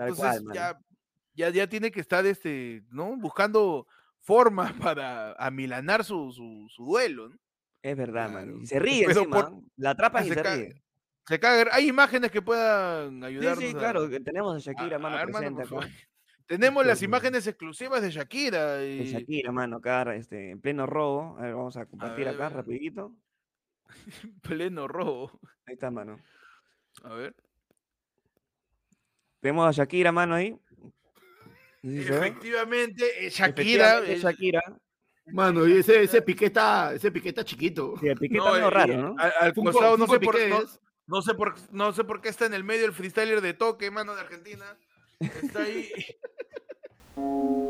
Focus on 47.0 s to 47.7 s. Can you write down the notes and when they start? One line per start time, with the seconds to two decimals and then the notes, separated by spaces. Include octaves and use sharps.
47.17 C#3 C#4
47.40 C4